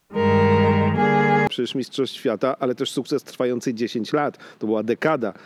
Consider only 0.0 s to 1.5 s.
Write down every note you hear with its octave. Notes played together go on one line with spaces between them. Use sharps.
G2 D#3 G#3 A#4
D3 G3 A#3 G#4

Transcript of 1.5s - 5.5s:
przecież Mistrzostw Świata, ale też sukces trwający 10 lat. To była dekada